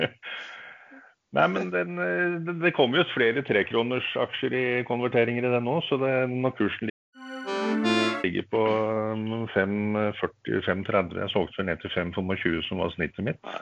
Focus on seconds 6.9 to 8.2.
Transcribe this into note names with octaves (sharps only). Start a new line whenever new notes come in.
C4 F#6
G3 A3 D4 A4
A2 F4 C#5 E5 F5